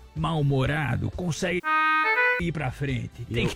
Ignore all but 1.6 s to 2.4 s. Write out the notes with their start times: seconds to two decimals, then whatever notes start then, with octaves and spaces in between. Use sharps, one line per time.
1.65 D#4
2.04 A4
2.16 B4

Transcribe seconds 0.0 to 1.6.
mal-humorado consegue